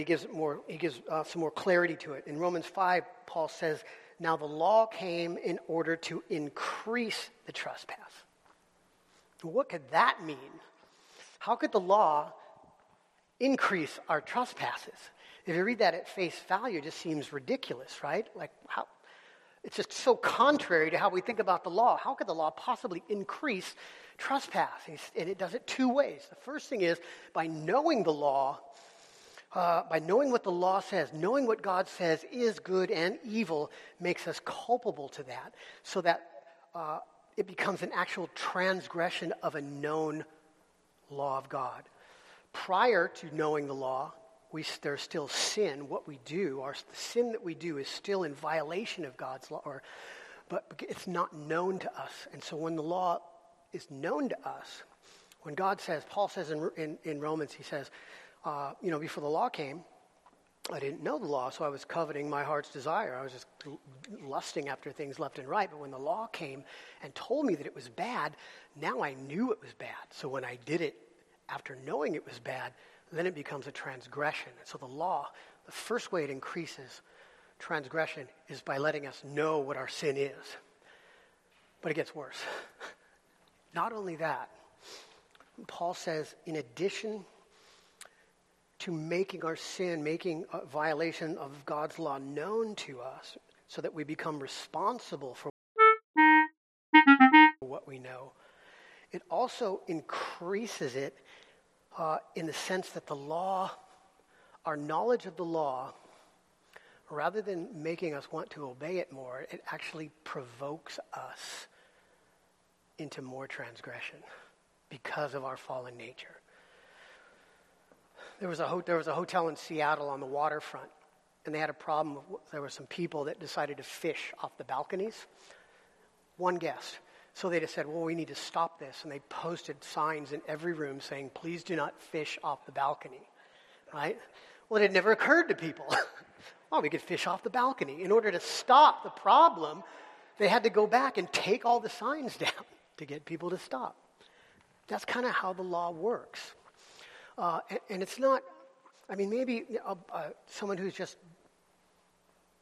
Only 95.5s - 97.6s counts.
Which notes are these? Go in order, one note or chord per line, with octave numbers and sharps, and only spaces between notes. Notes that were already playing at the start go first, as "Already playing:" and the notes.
A4
D#4
D#4
C#4
C4
D#4